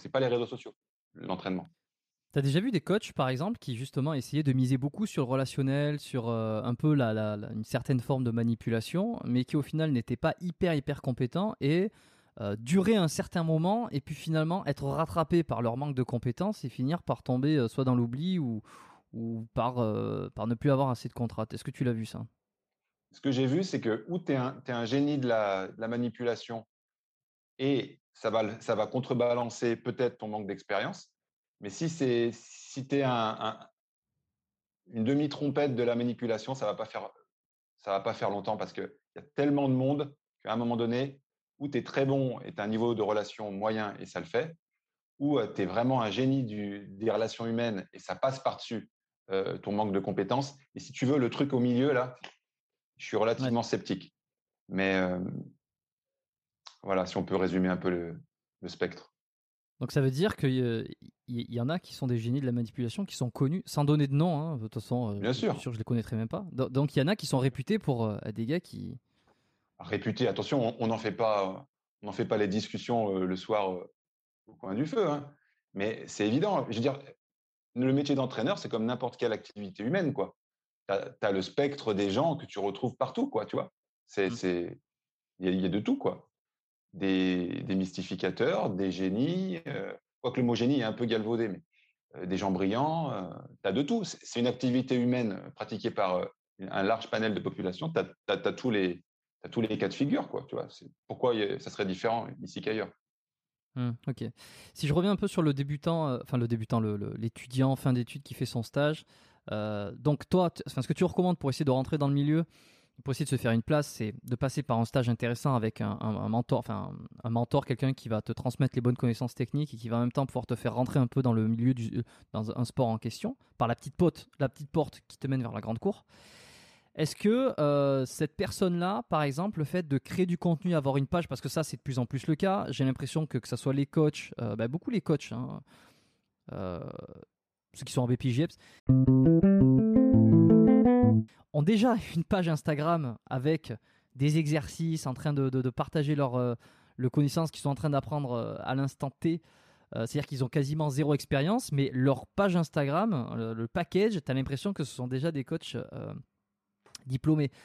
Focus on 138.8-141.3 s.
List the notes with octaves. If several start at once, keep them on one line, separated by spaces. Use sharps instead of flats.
C3
C3
E3
G3
C3
A3
C4
A2
E3
A3
C4
B3
A2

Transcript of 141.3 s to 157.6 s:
ont déjà une page Instagram avec des exercices en train de, de, de partager leur euh, le connaissance qu'ils sont en train d'apprendre euh, à l'instant T. Euh, c'est-à-dire qu'ils ont quasiment zéro expérience, mais leur page Instagram, le, package, tu as l'impression que ce sont déjà des coachs diplômé.